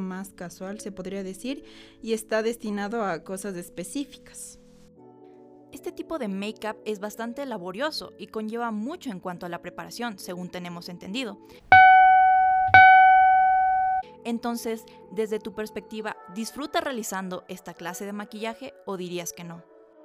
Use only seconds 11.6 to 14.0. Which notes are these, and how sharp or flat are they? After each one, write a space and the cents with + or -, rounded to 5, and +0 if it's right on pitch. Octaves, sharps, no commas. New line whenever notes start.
F#5 +25
F#5 +30